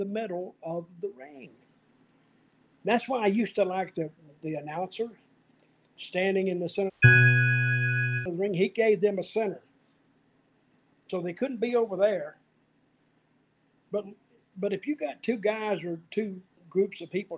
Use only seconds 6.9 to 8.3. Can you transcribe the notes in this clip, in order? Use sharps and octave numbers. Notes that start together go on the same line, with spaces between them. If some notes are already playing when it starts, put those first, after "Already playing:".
B2 F#6 G#6 D#7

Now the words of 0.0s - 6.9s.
middle of the ring. That's why I used to like the, the announcer standing in the center